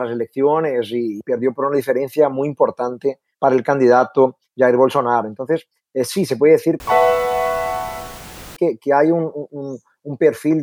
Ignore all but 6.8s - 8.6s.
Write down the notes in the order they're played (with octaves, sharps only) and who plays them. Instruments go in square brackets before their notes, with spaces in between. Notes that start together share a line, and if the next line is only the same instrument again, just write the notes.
[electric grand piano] B4 E5 F#5 A5 B5 C#6